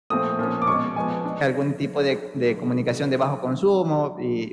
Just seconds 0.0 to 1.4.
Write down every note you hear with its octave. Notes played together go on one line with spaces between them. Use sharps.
A#2 F3 A3 C4 D#6
A#2 F3 A#3 C#4
D6
B2 G#3 C#4 C#6
F3 G#3 B3 G#5
D4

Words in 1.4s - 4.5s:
algún tipo de, comunicación de bajo consumo. Y